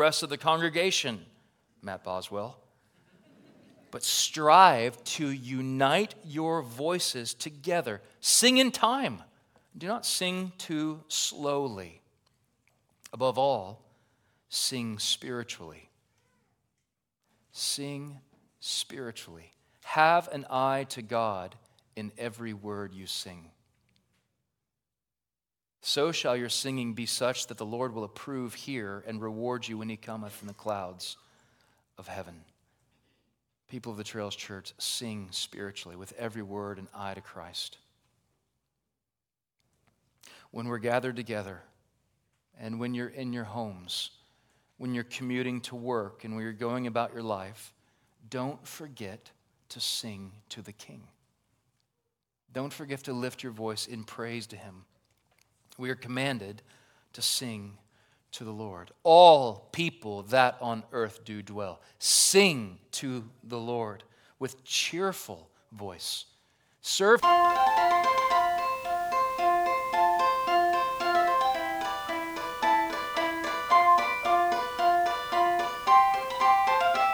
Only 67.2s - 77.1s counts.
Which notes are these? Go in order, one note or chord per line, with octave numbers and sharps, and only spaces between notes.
F4 C6
F5
C5
G5
A5
F4 B5
C6
C5 C6
C6
F4 B5
C5
F4
C5
F4
C5
F4 A5
C5
F4
C5
F4 F5
E5
C5
G5
E4
B4 D5
E4
B4 D5
E4 A5
B4 D5
E4 B5
B4 D5
F4 C6
B4 D5 B5
F4 D6
B4 D5
F4
B4 D5
F4 B5
B4 D5
G4 C6
C5
B5
G4 C6
C5 A5
F5
G4 E5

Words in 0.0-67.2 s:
rest of the congregation, Matt Boswell, but strive to unite your voices together. Sing in time. Do not sing too slowly. Above all, sing spiritually. Sing spiritually. Have an eye to God in every word you sing. So shall your singing be such that the Lord will approve here and reward you when he cometh in the clouds of heaven. People of the Trails Church, sing spiritually with every word and eye to Christ. When we're gathered together and when you're in your homes, when you're commuting to work and when you're going about your life, don't forget to sing to the King. Don't forget to lift your voice in praise to Him. We are commanded to sing to the Lord. All people that on earth do dwell, sing to the Lord with cheerful voice. Serve